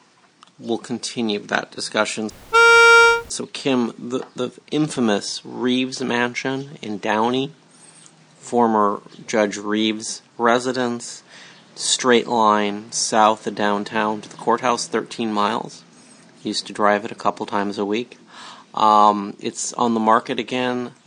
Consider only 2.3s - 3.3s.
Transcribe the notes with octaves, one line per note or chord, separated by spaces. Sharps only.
A#4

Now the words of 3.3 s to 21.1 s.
So, Kim, the, the infamous Reeves Mansion in Downey, former Judge Reeves' residence, straight line south of downtown to the courthouse, 13 miles. Used to drive it a couple times a week. Um, it's on the market again.